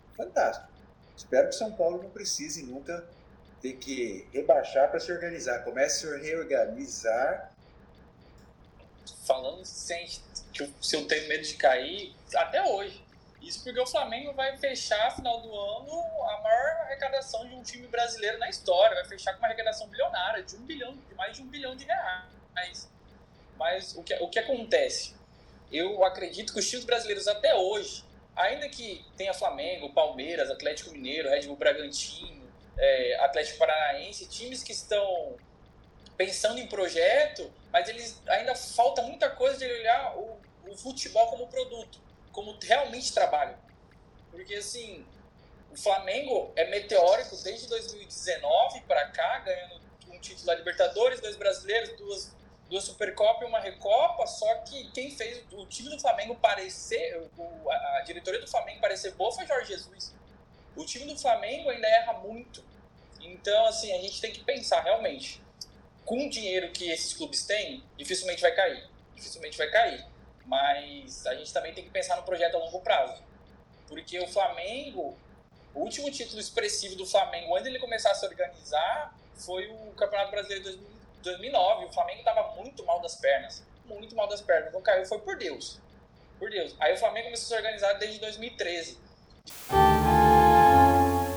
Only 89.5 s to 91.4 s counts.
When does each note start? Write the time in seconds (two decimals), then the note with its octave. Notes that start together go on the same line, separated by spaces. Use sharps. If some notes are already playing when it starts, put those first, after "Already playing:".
89.71 D2 D#3 G4 A4 A5
90.06 F4 A4 G#5
90.65 F2 C#4